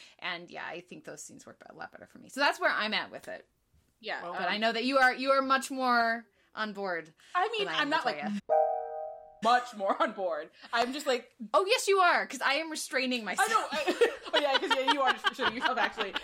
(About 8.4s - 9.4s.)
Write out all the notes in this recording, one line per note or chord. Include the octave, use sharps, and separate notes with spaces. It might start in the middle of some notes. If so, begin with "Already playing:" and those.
A#4 D#5 E5 F#5 G5